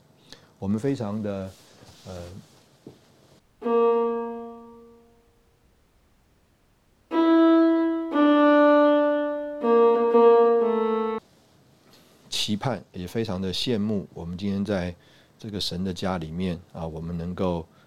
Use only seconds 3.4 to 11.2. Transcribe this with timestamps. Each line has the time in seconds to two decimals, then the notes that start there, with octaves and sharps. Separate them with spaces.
3.62 A#3
7.11 E4
8.12 D4
9.62 A#3
10.11 A#3
10.61 A3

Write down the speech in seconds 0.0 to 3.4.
我们非常的呃